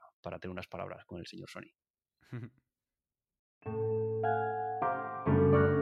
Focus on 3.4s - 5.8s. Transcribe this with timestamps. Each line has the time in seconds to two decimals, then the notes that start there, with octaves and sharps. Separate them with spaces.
3.62 A2 E7
4.23 F5 F#5 G#5
4.82 G4 C5 F5 G5 A#5 D6
5.25 F#2 C#3 G3 A3 C#4 D4
5.53 D5 C#6 F6 F#6 A#6